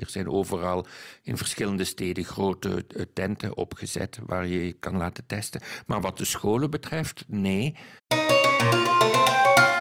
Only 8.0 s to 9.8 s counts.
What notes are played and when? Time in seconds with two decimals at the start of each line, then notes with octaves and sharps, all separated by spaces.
8.11 D#4
8.29 C#5
8.44 C#4
8.60 A#2
8.72 F4
8.86 F4
9.01 A3
9.14 C4
9.26 G5
9.45 C#5
9.57 F4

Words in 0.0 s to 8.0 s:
Er zijn overal in verschillende steden grote eh, tenten opgezet waar je kan laten testen. Maar wat de scholen betreft, nee.